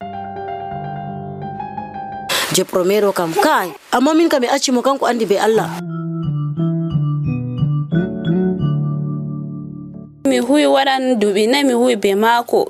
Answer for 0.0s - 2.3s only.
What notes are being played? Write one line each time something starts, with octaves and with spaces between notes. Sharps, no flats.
G2 F5
G5
F5
G3 G5
F5
G5
G1 F5
G5
F5
G2
G#1 G5
G#5
G#2 G#5
G5
G5